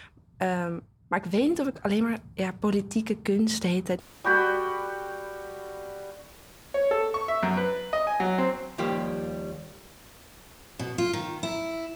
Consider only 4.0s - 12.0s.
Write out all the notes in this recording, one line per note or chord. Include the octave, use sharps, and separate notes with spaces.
G3 F#4 G5 B5
C#5
A4
C#6
E5
F#2
B4
D#5
G#5
F#3
C4
D#2 F3 G3 A#3 G4
B2
F4
D#3
E4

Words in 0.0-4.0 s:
Ehm, maar ik weet niet of ik alleen maar ja, politieke kunst de hele tijd